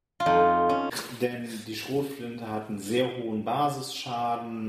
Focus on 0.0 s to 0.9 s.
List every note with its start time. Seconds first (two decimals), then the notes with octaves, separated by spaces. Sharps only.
0.20 F4
0.26 F2 D#4
0.69 C#4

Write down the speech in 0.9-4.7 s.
Denn die Schrotflinte hat einen sehr hohen Basisschaden.